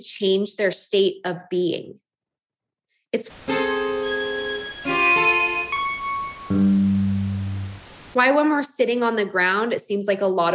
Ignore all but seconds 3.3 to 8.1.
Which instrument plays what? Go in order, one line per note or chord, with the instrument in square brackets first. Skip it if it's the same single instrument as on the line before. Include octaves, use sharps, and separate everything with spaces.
[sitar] C4 G#4 A4
[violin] G#6
[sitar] C#4 G4 [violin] F4 D#7
[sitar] A4
[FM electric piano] C#6
G2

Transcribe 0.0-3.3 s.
change their state of being. It's